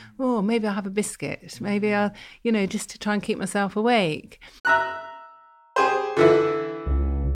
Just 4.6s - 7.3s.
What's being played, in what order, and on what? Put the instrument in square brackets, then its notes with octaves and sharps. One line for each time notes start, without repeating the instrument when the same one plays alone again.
[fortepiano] E5 A#5 F#6
G4 G#4 C5
D3 E3 E4
[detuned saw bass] C#2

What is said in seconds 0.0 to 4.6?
Oh, maybe I'll have a biscuit. Maybe I'll, you know, just to try and keep myself awake.